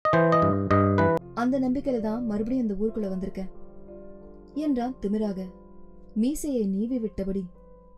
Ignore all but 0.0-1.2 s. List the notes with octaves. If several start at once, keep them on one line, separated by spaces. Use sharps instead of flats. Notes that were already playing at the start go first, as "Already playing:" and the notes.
D#5
E3 C5
D#5
G2
G2 D#5
E3 B4